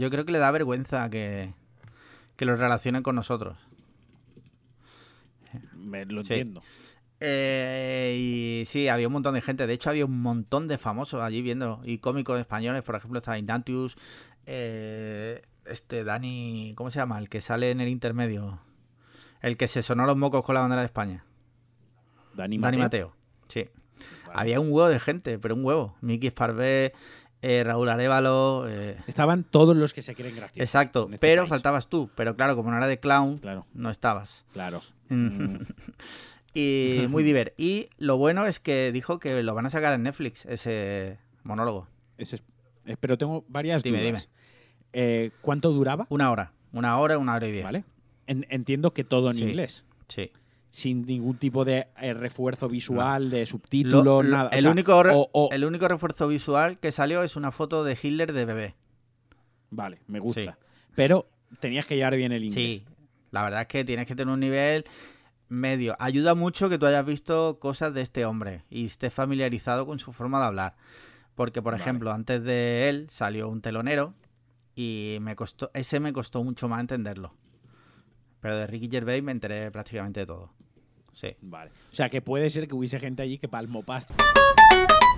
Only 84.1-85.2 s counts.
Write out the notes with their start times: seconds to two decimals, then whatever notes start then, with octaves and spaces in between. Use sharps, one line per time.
84.19 D5
84.36 C#5
84.58 A5
84.71 F#4
84.89 D#5
85.01 B5